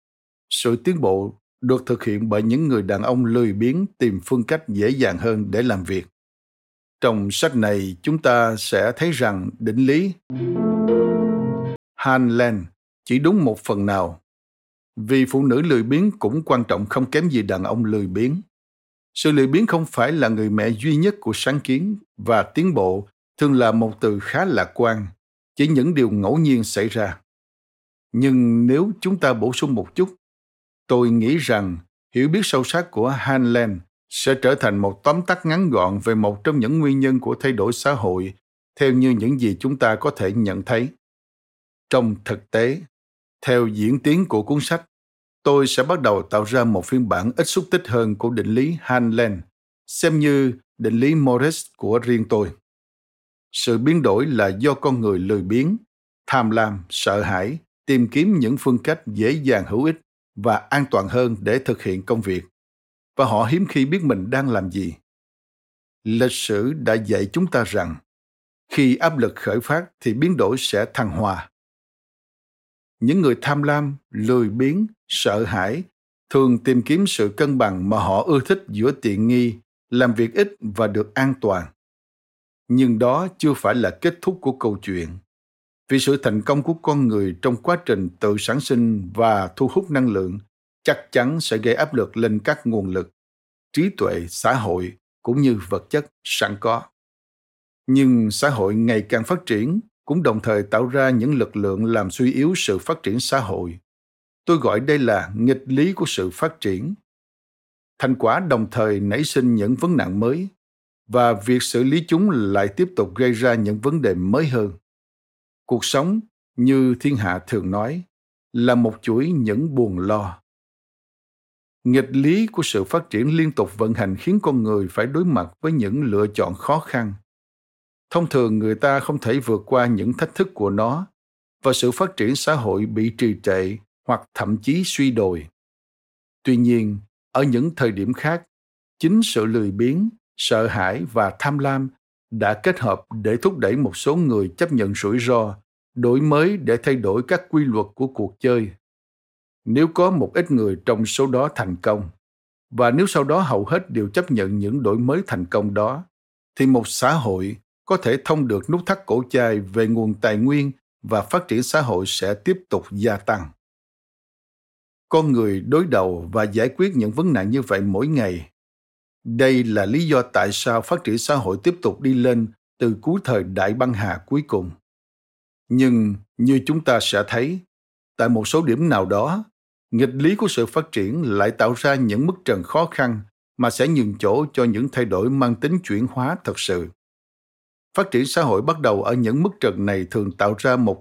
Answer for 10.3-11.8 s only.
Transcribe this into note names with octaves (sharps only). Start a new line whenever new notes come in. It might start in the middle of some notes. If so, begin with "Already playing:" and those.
Already playing: C3
F3
A3
A3
F3 A#4
A3
A3
C3
C3